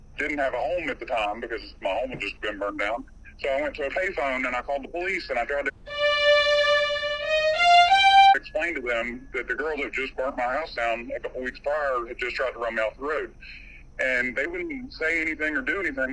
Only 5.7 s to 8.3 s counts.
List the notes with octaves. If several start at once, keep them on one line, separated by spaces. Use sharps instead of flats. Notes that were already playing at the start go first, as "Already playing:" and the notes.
D5
D#5
F5
G5